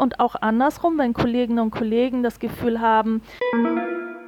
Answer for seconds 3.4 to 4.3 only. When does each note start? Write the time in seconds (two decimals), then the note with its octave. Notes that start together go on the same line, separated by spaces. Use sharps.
3.41 B4
3.53 A#3
3.65 E4
3.77 F4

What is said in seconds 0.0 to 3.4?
Und auch andersrum, wenn Kolleginnen und Kollegen das Gefühl haben,